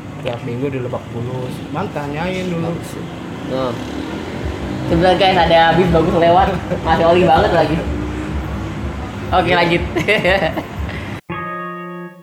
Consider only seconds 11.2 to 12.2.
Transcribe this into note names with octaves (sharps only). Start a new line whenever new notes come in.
F3 C#5 D#5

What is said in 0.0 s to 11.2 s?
tiap minggu di Lebak Bulus. Man tanyain dulu. Oh. Sebentar guys ada bis bagus lewat. Masih oli banget lagi. Oke lanjut.